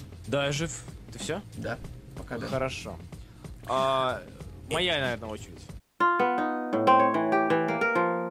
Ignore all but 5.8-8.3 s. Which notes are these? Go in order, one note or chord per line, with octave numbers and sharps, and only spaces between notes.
F4
B3
D#4
A2
C4
C#5
E3
G4
E3
A#3
A#4
F3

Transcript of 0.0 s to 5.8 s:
Да, я жив. Ты все? Да. Пока да. Хорошо. А, моя, наверное, очередь.